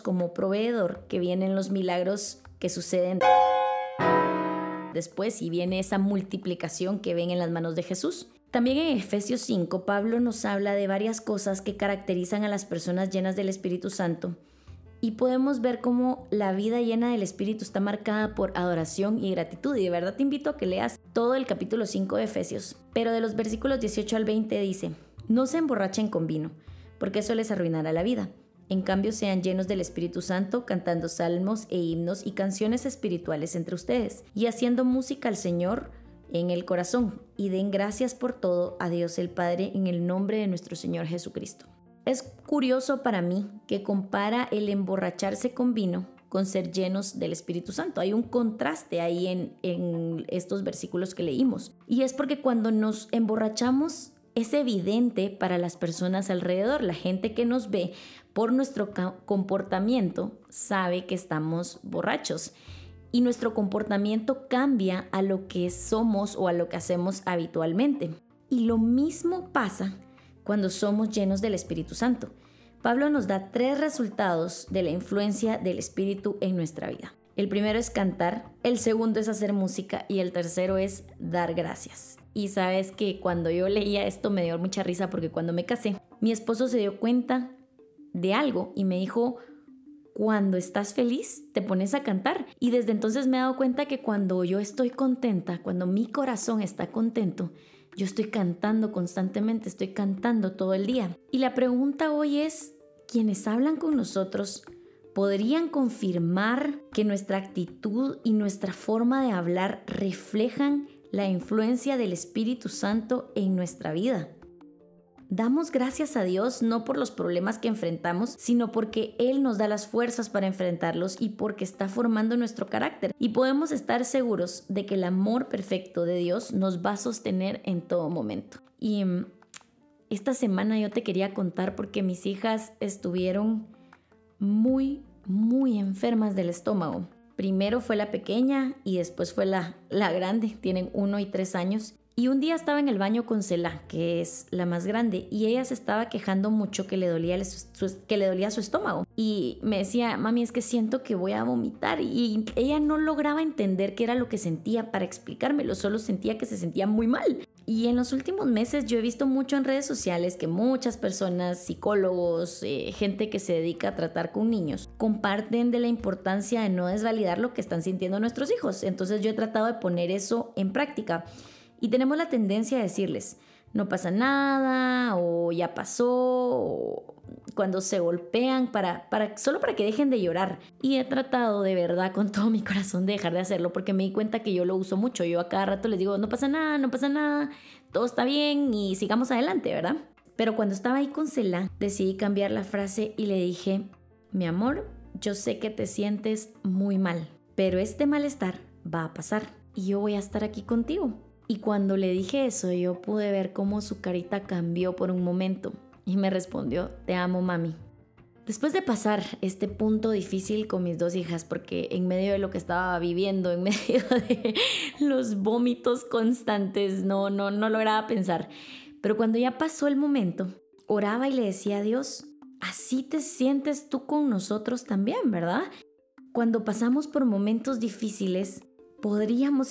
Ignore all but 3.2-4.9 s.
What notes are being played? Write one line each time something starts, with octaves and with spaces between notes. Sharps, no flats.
C5 F#5 G#5
C#3 F#3 D#4 E4 B4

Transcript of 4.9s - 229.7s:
después y viene esa multiplicación que ven en las manos de Jesús. También en Efesios 5, Pablo nos habla de varias cosas que caracterizan a las personas llenas del Espíritu Santo y podemos ver cómo la vida llena del Espíritu está marcada por adoración y gratitud. Y de verdad te invito a que leas todo el capítulo 5 de Efesios. Pero de los versículos 18 al 20 dice, no se emborrachen con vino, porque eso les arruinará la vida. En cambio, sean llenos del Espíritu Santo, cantando salmos e himnos y canciones espirituales entre ustedes, y haciendo música al Señor en el corazón, y den gracias por todo a Dios el Padre en el nombre de nuestro Señor Jesucristo. Es curioso para mí que compara el emborracharse con vino con ser llenos del Espíritu Santo. Hay un contraste ahí en, en, estos versículos que leímos. Y es porque cuando nos emborrachamos es evidente para las personas alrededor. La gente que nos ve por nuestro comportamiento sabe que estamos borrachos. Y nuestro comportamiento cambia a lo que somos o a lo que hacemos habitualmente. Y lo mismo pasa cuando somos llenos del Espíritu Santo. Pablo nos da tres resultados de la influencia del Espíritu en nuestra vida. El primero es cantar, el segundo es hacer música y el tercero es dar gracias. Y sabes que cuando yo leía esto me dio mucha risa porque cuando me casé, mi esposo se dio cuenta de algo y me dijo, cuando estás feliz te pones a cantar. Y desde entonces me he dado cuenta que cuando yo estoy contenta, cuando mi corazón está contento, yo estoy cantando constantemente, estoy cantando todo el día. Y la pregunta hoy es, quienes hablan con nosotros podrían confirmar que nuestra actitud y nuestra forma de hablar reflejan la influencia del Espíritu Santo en nuestra vida. Damos gracias a Dios no por los problemas que enfrentamos, sino porque Él nos da las fuerzas para enfrentarlos y porque está formando nuestro carácter. Y podemos estar seguros de que el amor perfecto de Dios nos va a sostener en todo momento. Y mm, esta semana yo te quería contar porque mis hijas estuvieron muy, muy enfermas del estómago. Primero fue la pequeña y después fue la, la grande, tienen uno y tres años. Y un día estaba en el baño con Cela, que es la más grande, y ella se estaba quejando mucho que le dolía, su, que le dolía su estómago. Y me decía, mami, es que siento que voy a vomitar. Y ella no lograba entender qué era lo que sentía para explicármelo, solo sentía que se sentía muy mal. Y en los últimos meses yo he visto mucho en redes sociales que muchas personas, psicólogos, eh, gente que se dedica a tratar con niños, comparten de la importancia de no desvalidar lo que están sintiendo nuestros hijos. Entonces yo he tratado de poner eso en práctica. Y tenemos la tendencia a decirles, no pasa nada, o ya pasó, o cuando se golpean, para, solo para que dejen de llorar. Y he tratado de verdad con todo mi corazón de dejar de hacerlo porque me di cuenta que yo lo uso mucho. Yo a cada rato les digo, no pasa nada, no pasa nada, todo está bien y sigamos adelante, ¿verdad? Pero cuando estaba ahí con Cela, decidí cambiar la frase y le dije, mi amor, yo sé que te sientes muy mal, pero este malestar va a pasar y yo voy a estar aquí contigo. Y cuando le dije eso, yo pude ver cómo su carita cambió por un momento y me respondió, te amo mami. Después de pasar este punto difícil con mis dos hijas, porque en medio de lo que estaba viviendo, en medio de los vómitos constantes, no, no, no lograba pensar. Pero cuando ya pasó el momento, oraba y le decía a Dios, así te sientes tú con nosotros también, ¿verdad? Cuando pasamos por momentos difíciles, podríamos